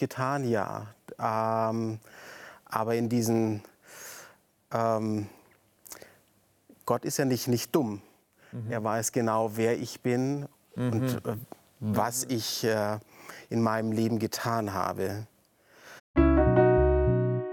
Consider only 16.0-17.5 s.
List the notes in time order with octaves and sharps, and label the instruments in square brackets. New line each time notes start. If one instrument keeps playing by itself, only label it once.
[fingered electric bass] C#2 [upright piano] C#4 E4
[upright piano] D#4 F#4
[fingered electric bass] B2 F#3 C#4
[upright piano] D#4 F#4
[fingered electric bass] C#2
B2 F#3 C#4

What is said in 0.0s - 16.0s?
getan, ja. Ähm, aber in diesen, ähm, Gott ist ja nicht, nicht dumm. Er weiß genau, wer ich bin und äh, was ich äh, in meinem Leben getan habe.